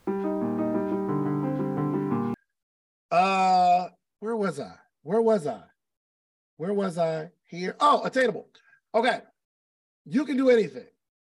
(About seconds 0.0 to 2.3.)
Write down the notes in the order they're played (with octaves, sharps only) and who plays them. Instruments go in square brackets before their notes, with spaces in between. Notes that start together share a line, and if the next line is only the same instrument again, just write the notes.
[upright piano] G3
D#4
A#2
D#4
G3
G3
D3
D3
C4
G3
D3
G3
A#2